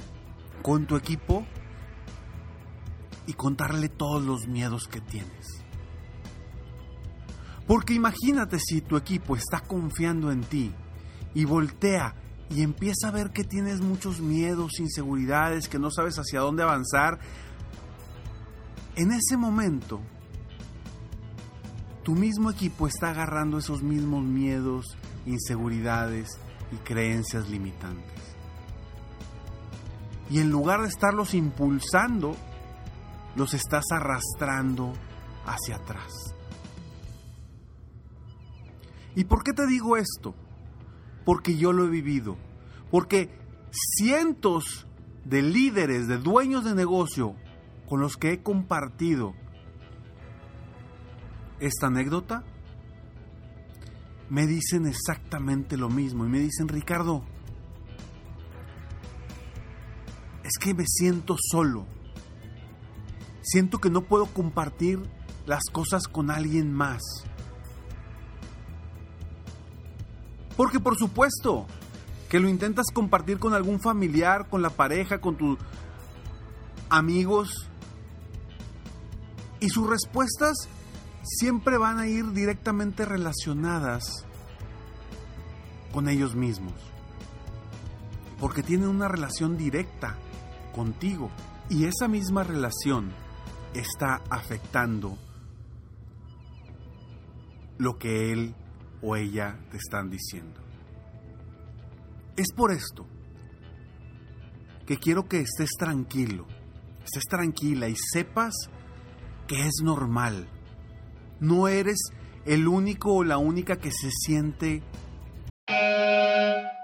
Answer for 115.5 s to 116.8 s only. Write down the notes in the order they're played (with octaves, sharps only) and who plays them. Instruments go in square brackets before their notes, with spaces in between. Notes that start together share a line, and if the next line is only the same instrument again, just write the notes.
[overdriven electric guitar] G#3 [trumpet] F#5